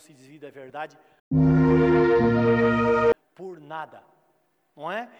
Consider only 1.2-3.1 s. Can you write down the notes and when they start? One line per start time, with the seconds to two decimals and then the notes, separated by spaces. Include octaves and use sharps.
1.31 D#2 D#3 C4 F4 A#4
2.17 C2 A#2 A#3 A#4 D#5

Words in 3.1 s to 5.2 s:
por nada. Não é?